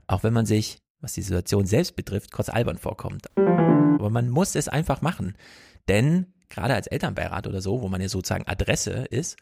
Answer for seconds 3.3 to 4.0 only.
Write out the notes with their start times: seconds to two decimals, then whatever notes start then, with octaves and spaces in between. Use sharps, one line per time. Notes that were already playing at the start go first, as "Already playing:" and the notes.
3.37 G3
3.46 F3
3.58 E3
3.69 D3